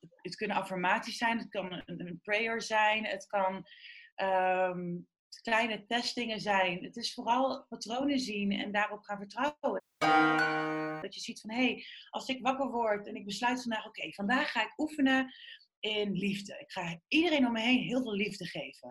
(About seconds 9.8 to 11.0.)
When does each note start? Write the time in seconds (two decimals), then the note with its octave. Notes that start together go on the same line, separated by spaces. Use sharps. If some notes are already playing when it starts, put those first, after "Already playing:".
10.02 D#3 B3 F5 G5
10.39 F#6